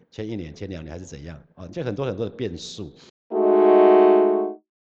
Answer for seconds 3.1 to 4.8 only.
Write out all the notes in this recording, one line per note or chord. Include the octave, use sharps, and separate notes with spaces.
G#3 A3 D#4 F#4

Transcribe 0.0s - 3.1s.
签一年、签两年还是怎样？啊，就很多很多的变数。